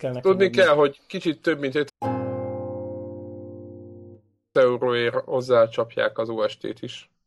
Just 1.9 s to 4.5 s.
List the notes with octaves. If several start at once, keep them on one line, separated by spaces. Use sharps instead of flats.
G2 A#2 C4 C5 G#5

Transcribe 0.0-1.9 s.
kell nekem. Tudni kell, hogy kicsit több mint 5